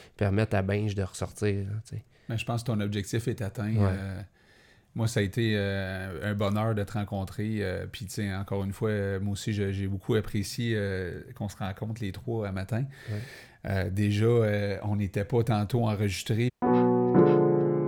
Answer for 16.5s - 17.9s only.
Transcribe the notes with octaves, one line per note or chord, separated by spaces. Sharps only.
B2 F#3 B3
D3 F3 G#3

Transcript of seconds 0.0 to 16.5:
permettre à Benj de ressortir. là. Mais je pense que ton objectif est atteint. Ouais. Euh, moi, ça a été euh, un bonheur de te rencontrer. euh, Puis, tu sais, encore une fois, euh, moi aussi, j'ai beaucoup apprécié qu'on se rencontre les trois à matin. Euh, déjà, euh, on n'était pas tantôt enregistrés.